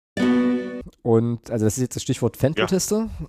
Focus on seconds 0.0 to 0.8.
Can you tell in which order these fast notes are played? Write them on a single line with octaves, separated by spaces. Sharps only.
D5 B3 F#4